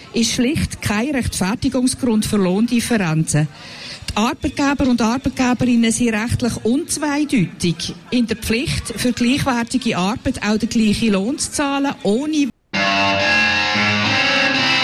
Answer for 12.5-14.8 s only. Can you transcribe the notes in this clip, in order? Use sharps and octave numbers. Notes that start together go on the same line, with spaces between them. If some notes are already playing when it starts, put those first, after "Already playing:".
G2
C5 G#5
G#2
C4 C#4
C4 E4